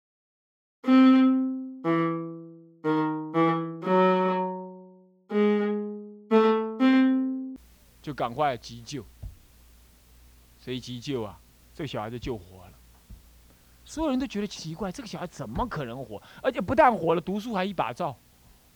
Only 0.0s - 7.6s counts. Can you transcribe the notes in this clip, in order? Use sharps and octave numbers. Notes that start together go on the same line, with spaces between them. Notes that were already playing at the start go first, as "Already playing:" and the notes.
C4
E3
D#3
E3
F#3
G#3
A3
C4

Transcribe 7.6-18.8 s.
就赶快急救。谁急救啊？这个小孩子救活了。所有人都觉得奇怪，这个小孩怎么可能活？而且不但活了，读书还一把照，